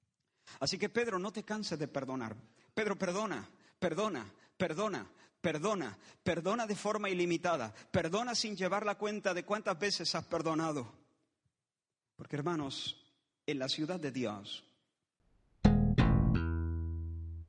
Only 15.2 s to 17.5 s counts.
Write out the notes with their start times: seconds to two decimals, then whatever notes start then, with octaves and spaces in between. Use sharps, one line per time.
15.64 D#1 G#3
15.98 E1 A1 F2 C3
16.34 E2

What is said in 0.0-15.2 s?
Así que Pedro, no te canses de perdonar. Pedro, perdona. perdona, perdona, perdona, perdona de forma ilimitada, perdona sin llevar la cuenta de cuántas veces has perdonado. Porque hermanos, en la ciudad de Dios,